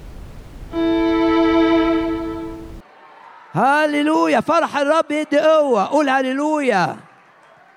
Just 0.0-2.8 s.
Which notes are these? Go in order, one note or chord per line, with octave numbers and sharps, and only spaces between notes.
E4 A4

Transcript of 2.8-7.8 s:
هاليلويا فرح الرب يدي قوة. قول هاليلويا